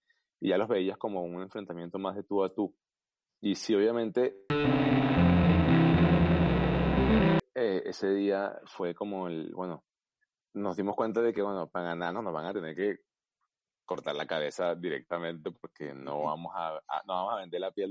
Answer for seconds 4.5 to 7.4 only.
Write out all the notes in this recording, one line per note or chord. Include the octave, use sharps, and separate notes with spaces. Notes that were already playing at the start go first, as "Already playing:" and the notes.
Already playing: D3
C3
C3
F2
E2 D3
C3 E3
E2 D3 F3
E2
C2
C2
C2 G3
A3
E3 G3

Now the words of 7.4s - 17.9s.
eh, ese día fue como el, bueno, nos dimos cuenta de que, bueno, para ganarnos nos van a tener que cortar la cabeza directamente porque no vamos a, a, no vamos a vender la piel